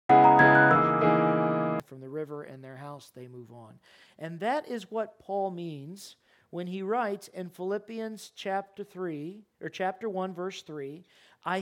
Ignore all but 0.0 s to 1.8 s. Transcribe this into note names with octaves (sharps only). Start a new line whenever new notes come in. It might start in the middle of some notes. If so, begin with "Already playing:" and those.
C#3 G#3 B3 E4 G#4 F#5
A#5
C#3 G#3 B3 E4 G#4 G#6
F#6
E3 A#3 D#4 G#4 E6
E3 A#3 D#4 G#4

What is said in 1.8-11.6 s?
from the river, and their house, they move on. And that is what Paul means when he writes in Philippians chapter 3 or chapter 1 verse 3, I